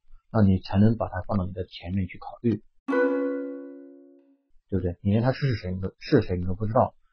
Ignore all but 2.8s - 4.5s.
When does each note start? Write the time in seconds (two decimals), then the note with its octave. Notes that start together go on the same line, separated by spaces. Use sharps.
2.88 C#4 F4 B4